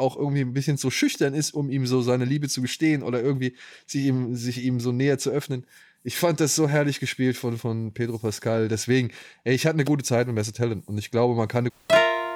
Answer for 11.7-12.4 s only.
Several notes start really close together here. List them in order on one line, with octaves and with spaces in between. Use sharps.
E5 F4 A#4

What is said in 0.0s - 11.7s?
auch irgendwie ein bisschen zu schüchtern ist, um ihm so seine Liebe zu gestehen oder irgendwie sich ihm, sich ihm so näher zu öffnen. Ich fand das so herrlich gespielt von, von Pedro Pascal. Deswegen, ey, ich hatte eine gute Zeit mit Massive Talent und ich glaube, man kann eine